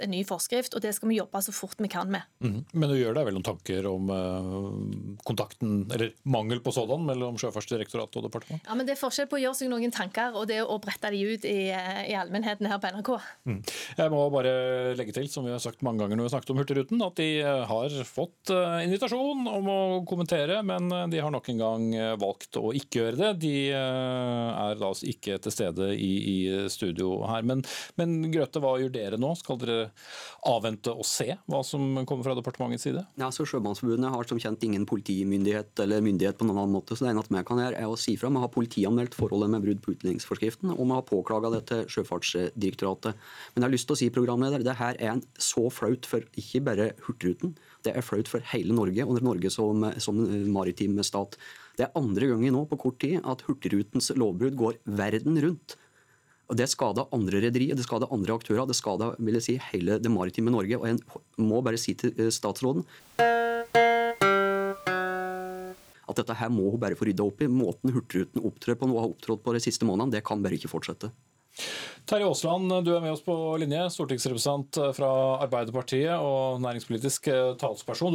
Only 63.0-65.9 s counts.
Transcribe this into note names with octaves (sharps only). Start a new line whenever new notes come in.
A#3
A#3
G3
F#3